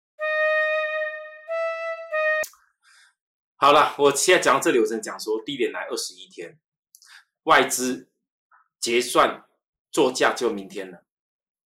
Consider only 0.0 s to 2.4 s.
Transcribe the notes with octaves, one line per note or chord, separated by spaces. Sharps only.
D#5
E5
D#5